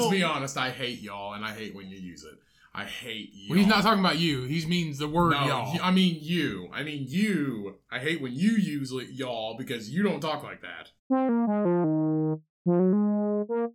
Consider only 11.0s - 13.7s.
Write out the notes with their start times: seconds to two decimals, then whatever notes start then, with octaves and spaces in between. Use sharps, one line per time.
11.10 C4
11.29 A#3
11.47 G#3
11.65 F3
11.84 D#3
12.66 F3
12.79 F#3
12.93 G#3
13.49 A#3